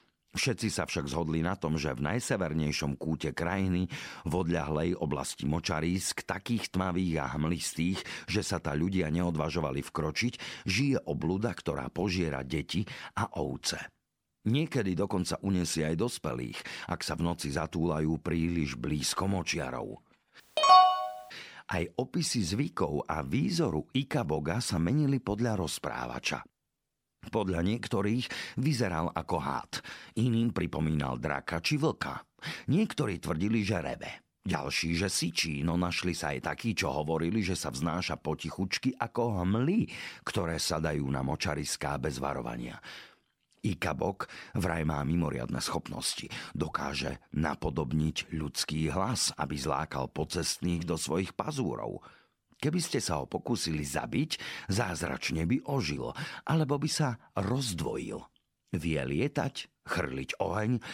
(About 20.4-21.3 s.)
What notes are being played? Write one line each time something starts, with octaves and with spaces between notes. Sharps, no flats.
D#5
C#6
F#5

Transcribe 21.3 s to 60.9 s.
Aj opisy zvykov a výzoru Ikaboga sa menili podľa rozprávača. Podľa niektorých vyzeral ako hád, iným pripomínal draka či vlka. Niektorí tvrdili, že rebe. Ďalší, že sičí, no našli sa aj takí, čo hovorili, že sa vznáša potichučky ako hmly, ktoré sa dajú na močariská bez varovania. Ikabok vraj má mimoriadne schopnosti. Dokáže napodobniť ľudský hlas, aby zlákal pocestných do svojich pazúrov– Keby ste sa ho pokúsili zabiť, zázračne by ožil, alebo by sa rozdvojil. Vie lietať, chrliť oheň,